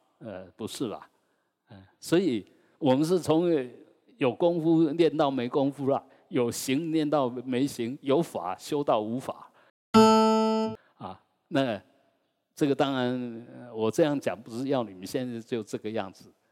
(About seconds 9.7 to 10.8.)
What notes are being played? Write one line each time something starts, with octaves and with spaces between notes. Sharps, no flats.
A3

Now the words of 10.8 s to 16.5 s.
啊！那这个当然，我这样讲不是要你们现在就这个样子，